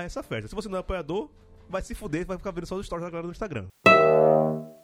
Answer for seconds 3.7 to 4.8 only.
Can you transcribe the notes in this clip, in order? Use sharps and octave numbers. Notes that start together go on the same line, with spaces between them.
D#2 E5